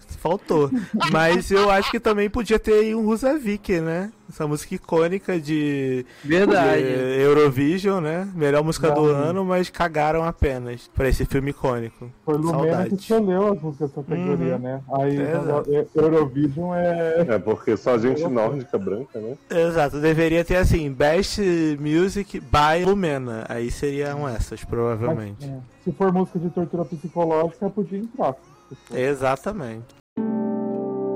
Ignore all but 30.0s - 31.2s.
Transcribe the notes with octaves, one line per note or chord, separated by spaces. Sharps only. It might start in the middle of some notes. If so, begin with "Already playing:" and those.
C3 G3 A3 D4 G4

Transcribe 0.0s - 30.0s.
Faltou. Mas eu acho que também podia ter aí um Rusavik, né? Essa música icônica de, Verdade. de Eurovision, né? Melhor música do Verdade. ano, mas cagaram apenas pra esse filme icônico. Foi Lumena que escolheu as músicas dessa categoria, Uhum. né? Aí Exato. é- Eurovision é. É porque só gente nórdica branca, né? Exato, deveria ter assim, Best Music by Lumena. Aí seriam essas, provavelmente. é. Se for música de tortura psicológica, podia entrar. Exatamente.